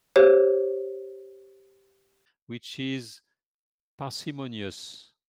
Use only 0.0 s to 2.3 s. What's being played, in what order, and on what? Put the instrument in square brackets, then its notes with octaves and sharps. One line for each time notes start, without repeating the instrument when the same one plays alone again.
[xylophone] G4 C5 C#5